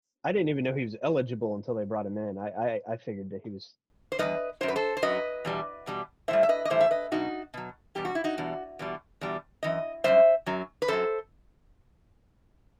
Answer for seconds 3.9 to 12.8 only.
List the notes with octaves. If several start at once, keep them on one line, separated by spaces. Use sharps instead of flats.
C5
E2 D#3 G3 B4 D#5
F#2 F#3 C5
B4
A4 C5
C5
F#2 F#3 B4 D#5
E2 B2 G3
E2 B2 G3
A2 E3 C5 E5
G3
E5
B4 D#5
D#5
A2 E3 G3 C5 E5
E5
B4 D#5
B2 F#3 D#4 F#4
B2 F#3
E2 B2 G3 G4
F#4
E4
D#4 F#4
E2 B2 G3
E2 B2 G3
E2 B2 G3
F#2 E3 D#5
F#2 E3 G3 C5 E5
F#2 F#3
B4
F#2 F#3 A4 C5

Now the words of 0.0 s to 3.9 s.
I didn't even know he was eligible until they brought him in. I I, I figured that he was